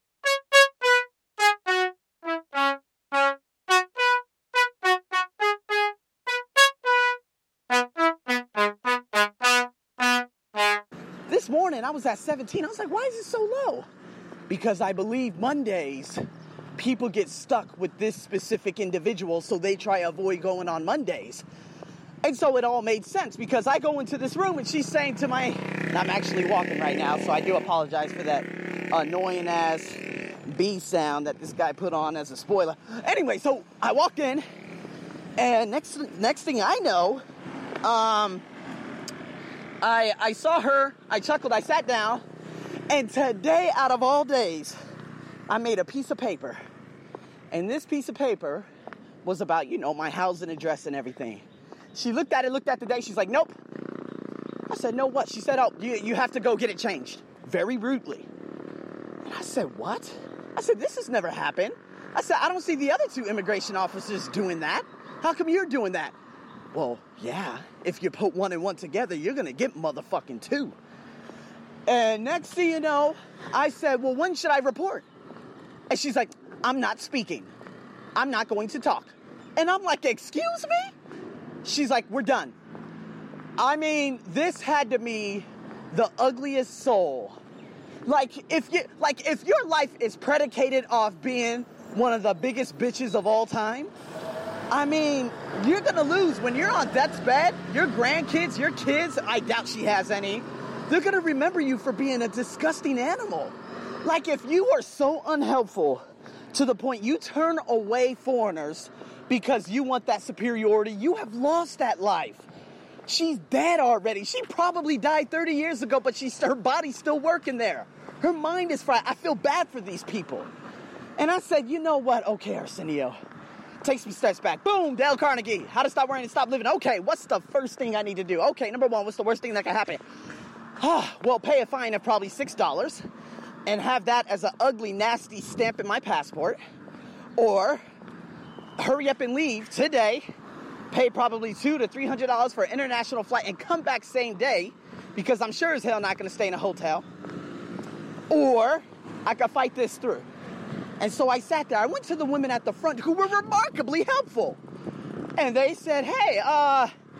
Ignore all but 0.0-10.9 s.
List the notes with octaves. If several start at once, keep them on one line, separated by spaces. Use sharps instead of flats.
C#5
C#5
B4
G#4
F#4
E4
C#4
C#4
F#4
B4
B4
F#4
F#4
G#4
G#4
B4
C#5
B4
B3
E4
B3
G#3
B3
G#3
B3
B3
G#3